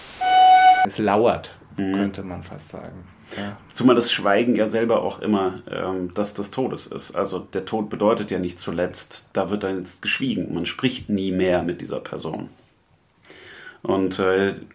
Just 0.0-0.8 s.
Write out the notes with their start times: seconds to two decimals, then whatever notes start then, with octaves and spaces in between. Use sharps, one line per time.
0.22 F#5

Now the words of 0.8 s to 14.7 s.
Es lauert, mhm. könnte man fast sagen. Ja. Zumal das Schweigen ja selber auch immer ähm, das des Todes ist. Also der Tod bedeutet ja nicht zuletzt, da wird dann jetzt geschwiegen. Man spricht nie mehr mit dieser Person. Und äh,